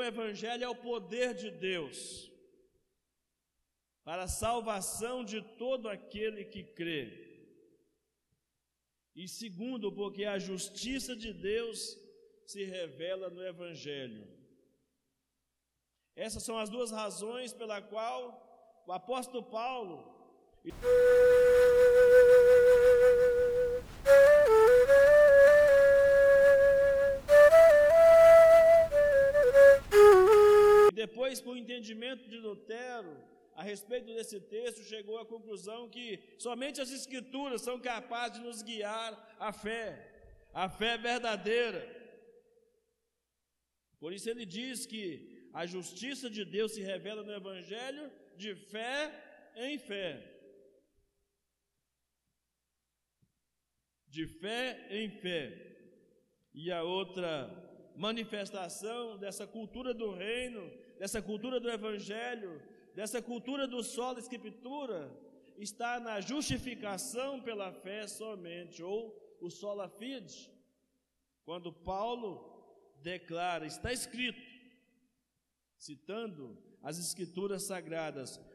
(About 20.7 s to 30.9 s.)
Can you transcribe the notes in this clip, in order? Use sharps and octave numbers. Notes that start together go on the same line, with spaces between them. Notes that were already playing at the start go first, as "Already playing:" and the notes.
B4
C#5
D5
A4
B4
C#5
D5
C#5
D5
C#5
D5
E5
D5
E5
D5
C#5
D5
B4
C#5
G#4
F#4
A4
G#4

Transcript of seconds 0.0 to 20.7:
Evangelho é o poder de Deus para a salvação de todo aquele que crê. E segundo, porque a justiça de Deus se revela no Evangelho. Essas são as duas razões pela qual o apóstolo Paulo, e